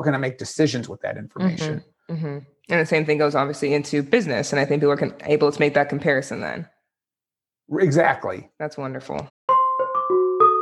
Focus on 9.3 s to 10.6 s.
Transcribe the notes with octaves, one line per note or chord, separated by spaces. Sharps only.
C5 C6
C5
D6
F#4
A4 D#6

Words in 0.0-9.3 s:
going to make decisions with that information. Mm-hmm. Mm-hmm. And the same thing goes obviously into business, and I think people are con- able to make that comparison then. Exactly. That's wonderful.